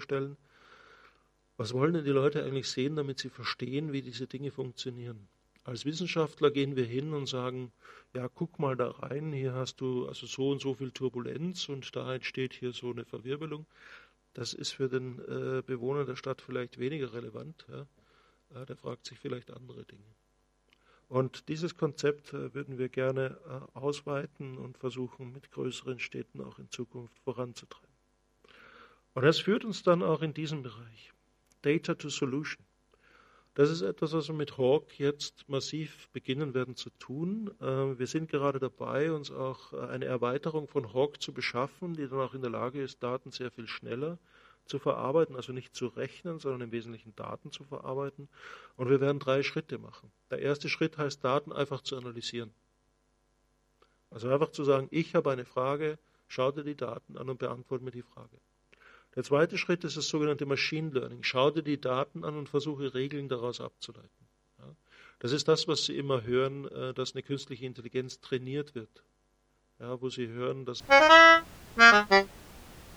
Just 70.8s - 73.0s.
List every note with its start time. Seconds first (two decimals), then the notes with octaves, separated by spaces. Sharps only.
70.91 C#4
71.00 D#4
71.09 E4
71.80 A#3
71.92 G#3
72.11 G3